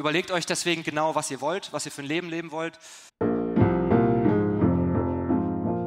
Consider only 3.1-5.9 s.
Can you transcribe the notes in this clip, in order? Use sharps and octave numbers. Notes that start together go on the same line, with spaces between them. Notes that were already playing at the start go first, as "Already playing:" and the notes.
A#1 A#2 A#3
C2 C3 F3
C2 A#2 A#3 F4
G#2 F3 G#3
F1 F2 C3 F3
F1 F2 F3
G#2 F3 C4 F4
A#2 F3 A#3 F4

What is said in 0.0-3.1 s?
überlegt euch deswegen genau, was ihr wollt, was ihr für ein Leben leben wollt.